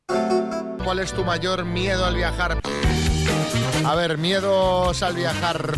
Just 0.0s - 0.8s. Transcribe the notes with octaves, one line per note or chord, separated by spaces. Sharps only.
C3 F#3 A3 F#4
F#4
E4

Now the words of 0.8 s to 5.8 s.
¿Cuál es tu mayor miedo al viajar? A ver, miedos al viajar.